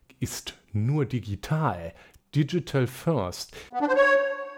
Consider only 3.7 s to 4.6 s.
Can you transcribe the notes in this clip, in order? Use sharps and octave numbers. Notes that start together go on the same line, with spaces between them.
B3
D4
C5
C#5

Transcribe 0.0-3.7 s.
ist nur digital. Digital First.